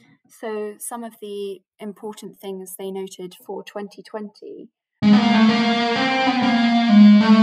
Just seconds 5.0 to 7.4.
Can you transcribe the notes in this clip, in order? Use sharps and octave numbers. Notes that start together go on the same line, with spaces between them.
G#3
B3
A#3
A3
A#3
C4
B3
A#3
G#3
A3